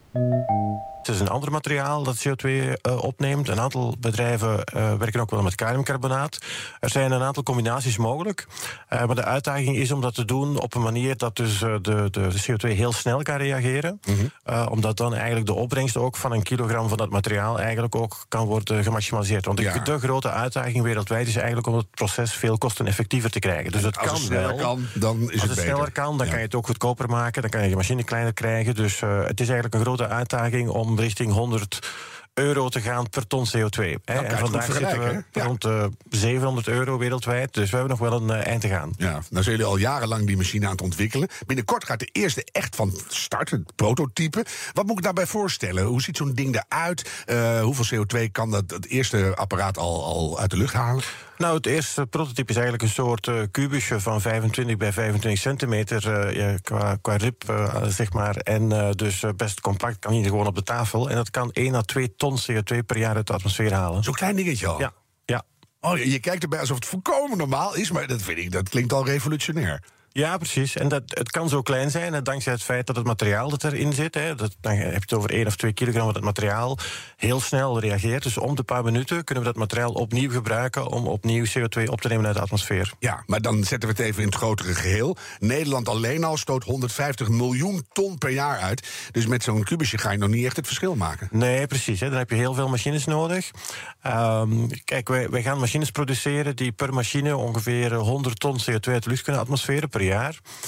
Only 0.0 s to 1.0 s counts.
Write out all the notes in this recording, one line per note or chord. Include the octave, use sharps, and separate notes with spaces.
B2 D#5
E5
G#2 G5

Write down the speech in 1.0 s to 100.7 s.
Dat is een ander materiaal dat CO2 uh, opneemt. Een aantal bedrijven uh, werken ook wel met kaliumcarbonaat. Er zijn een aantal combinaties mogelijk. Uh, maar de uitdaging is om dat te doen op een manier dat dus de, de, de, CO2 heel snel kan reageren. Mm -hmm. omdat dan eigenlijk de opbrengst ook van een kilogram van dat materiaal eigenlijk ook kan worden gemaximaliseerd. Want ja. de grote uitdaging wereldwijd is eigenlijk om het proces veel kosteneffectiever te krijgen. Dus dat als kan het sneller wel. kan, dan is Als het het beter. sneller kan, dan Ja. kan je het ook goedkoper maken. Dan kan je je machine kleiner krijgen. Dus uh, het is eigenlijk een grote uitdaging om richting 100 euro te gaan per ton CO2. Hè. je En vandaag zitten we? Ja. rond uh, 700 euro wereldwijd. Dus we hebben nog wel een uh, eind te gaan. Ja, nou zijn jullie al jarenlang die machine aan het ontwikkelen. Binnenkort gaat de eerste echt van start, het prototype. Wat moet ik daarbij voorstellen? Hoe ziet zo'n ding eruit? Uh, hoeveel CO2 kan dat het eerste apparaat al, al uit de lucht halen? Nou, het eerste prototype is eigenlijk een soort uh, kubusje van 25 bij 25 centimeter uh, ja, qua, qua rib, uh, zeg maar. En dus best compact, kan hier gewoon op de tafel. En dat kan 1 à 2 ton CO2 per jaar uit de atmosfeer halen. Zo'n klein dingetje al? Ja, ja. Oh, je, je kijkt erbij alsof het volkomen normaal is, maar dat vind ik, dat klinkt al revolutionair. Ja, precies. En dat, het kan zo klein zijn, dankzij het feit dat het materiaal dat erin zit, hè, dat, dan heb je het over 1 of 2 kilogram van het materiaal, heel snel reageert. Dus om de paar minuten kunnen we dat materiaal opnieuw gebruiken om opnieuw CO2 op te nemen uit de atmosfeer. Ja, maar dan zetten we het even in het grotere geheel. Nederland alleen al stoot 150 miljoen ton per jaar uit. Dus met zo'n kubusje ga je nog niet echt het verschil maken. Nee, precies. Hè. Dan heb je heel veel machines nodig. Um, kijk, wij, wij gaan machines produceren die per machine ongeveer 100 ton CO2 uit de lucht kunnen atmosferen per jaar.